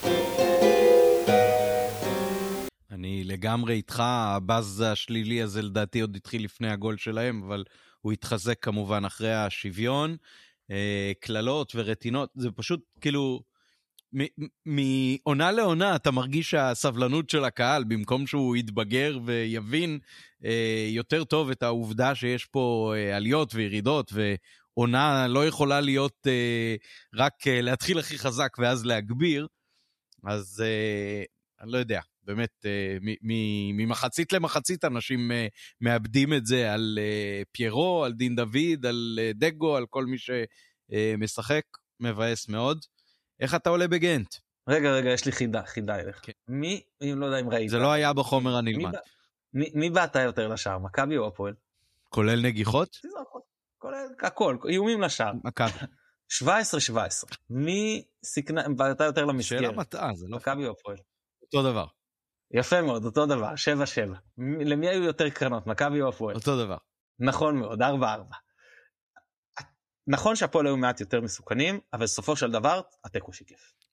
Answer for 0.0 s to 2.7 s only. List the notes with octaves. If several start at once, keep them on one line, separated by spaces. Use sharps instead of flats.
F2 E3 F3 G3 F4
A#4
G#3 F4 F#4 C5
F4 G4 G#4 B4
G#2 A#4 B4 D#5 F#5
F#3 G3 C4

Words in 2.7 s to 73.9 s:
אני לגמרי איתך, הבאז השלילי הזה לדעתי עוד התחיל לפני הגול שלהם, אבל הוא התחזק כמובן אחרי השוויון. אה, קללות ורטינות, זה פשוט כאילו, מעונה לעונה אתה מרגיש שהסבלנות של הקהל, במקום שהוא יתבגר ויבין אה, יותר טוב את העובדה שיש פה אה, עליות וירידות, ועונה לא יכולה להיות רק להתחיל הכי חזק ואז להגביר, אז אני לא יודע. באמת, אה, ממחצית למחצית אנשים אה, מאבדים את זה על אה, פיירו, על דין דוד, על דגו, על כל מי שמשחק, מבאס מאוד. איך אתה עולה בגנט? רגע רגע יש לי חידה חידה אליך כן. מי אני לא יודע אם ראית זה לא היה בחומר הנלמד. מי- מי בעטה יותר לשער מכבי או הפועל? כולל נגיחות? כולל הכל איומים לשער מכבי. 17 17 מי סיכנה בעטה יותר שאלה למסגרת מטעה, זה לא מכבי או הפועל? אותו דבר. יפה מאוד אותו דבר 7 7 למי היו יותר קרנות מכבי או הפועל? אותו דבר. נכון מאוד 4 4. נכון שהפועל היו מעט יותר מסוכנים אבל בסופו של דבר התיקו שיקף.